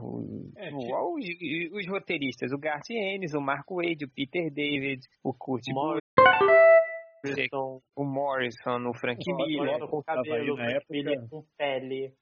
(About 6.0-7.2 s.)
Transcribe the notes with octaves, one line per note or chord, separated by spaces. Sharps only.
C5
F#5
A5
G4
E5